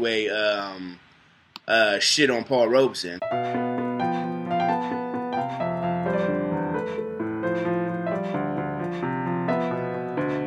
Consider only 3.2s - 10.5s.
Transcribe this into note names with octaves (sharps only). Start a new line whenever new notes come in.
E5
B2 F5
B3
B3
F3 G5
F3
F3 F5
G5
B3 A5
B3
B3
G5
C3 F5
F2 E5
F2 F5
G3 C5
D5
C5
D3
E2
A3 B4
A3
A2
F3 C5
F3
F3
E5
G3 D5
D2
D2
F3
C3
F3
B3 E5
B2
B2
D2